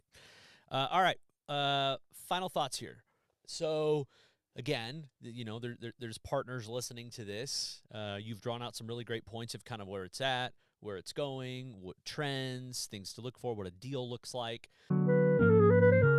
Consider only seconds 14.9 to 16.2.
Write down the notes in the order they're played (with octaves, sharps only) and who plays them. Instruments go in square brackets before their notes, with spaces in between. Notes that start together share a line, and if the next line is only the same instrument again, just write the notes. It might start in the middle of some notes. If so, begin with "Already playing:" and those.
Already playing: [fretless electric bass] D3 F#3 B3
[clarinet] B4
[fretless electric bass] G#2 F3 A#3 C#4 [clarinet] A#4
[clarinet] A4
G#4
B4
B4
C5
[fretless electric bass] C#3 [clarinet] A#4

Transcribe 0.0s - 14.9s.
Great. Uh, all right. Uh, final thoughts here. So again, you know, there, there, there's partners listening to this. Uh, you've drawn out some really great points of kind of where it's at, where it's going, what trends, things to look for, what a deal looks like.